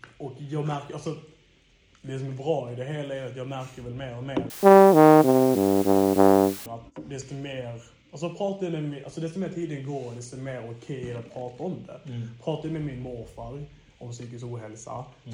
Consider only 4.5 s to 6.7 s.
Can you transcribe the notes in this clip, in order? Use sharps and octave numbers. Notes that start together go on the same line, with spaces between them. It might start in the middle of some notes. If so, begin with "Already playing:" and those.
G3
D#3
C3
G2
G2
G2